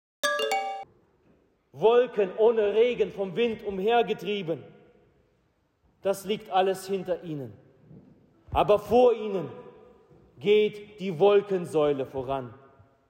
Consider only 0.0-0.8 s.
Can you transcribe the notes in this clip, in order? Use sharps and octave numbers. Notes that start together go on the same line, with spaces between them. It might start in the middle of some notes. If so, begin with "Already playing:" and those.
D5 D6 G#6
A4 C#5
G5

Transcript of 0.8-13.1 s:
Wolken ohne Regen vom Wind umhergetrieben. Das liegt alles hinter ihnen. Aber vor ihnen geht die Wolkensäule voran